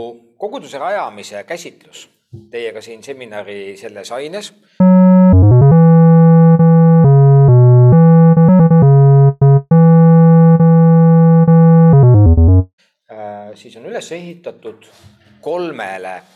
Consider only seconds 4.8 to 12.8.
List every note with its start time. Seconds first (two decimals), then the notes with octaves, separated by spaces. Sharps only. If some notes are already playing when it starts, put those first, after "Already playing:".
Already playing: F#3
5.33 F#2
5.42 G#2
5.51 B2
5.61 C#3
5.71 E3
6.59 E3
7.04 C#3
7.48 B2
7.92 E3
8.37 E3
8.48 F#3
8.59 E3
8.70 E3
8.82 C#3
9.41 C#3
9.71 E3
10.59 E3
11.47 E3
11.93 C#3
12.03 B2
12.14 G#2
12.26 E2
12.37 E2
12.48 F#2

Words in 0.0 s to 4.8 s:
koguduse rajamise käsitlus teiega siin seminari selles aines